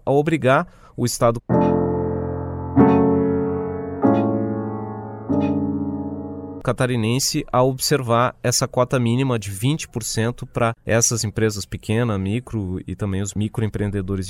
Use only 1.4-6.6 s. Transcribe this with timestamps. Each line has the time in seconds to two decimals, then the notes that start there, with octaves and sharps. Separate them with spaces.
1.49 F1 F2 F3 A3 D4
2.76 F#2 C#3 F#3 A3
4.02 A2 G#3 C#4 F4 G#4
5.29 F#2 D3 G#3 D4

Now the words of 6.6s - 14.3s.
catarinense a observar essa cota mínima de 20% para essas empresas pequenas, micro e também os microempreendedores